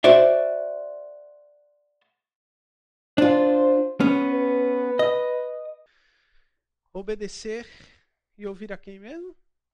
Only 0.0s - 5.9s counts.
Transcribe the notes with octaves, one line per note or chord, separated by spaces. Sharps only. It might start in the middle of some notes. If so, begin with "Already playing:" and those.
F#4 C5 D5 E5
D4 F4 C5
B3 C#4
B4
D#5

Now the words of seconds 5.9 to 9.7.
Obedecer e ouvir a quem mesmo?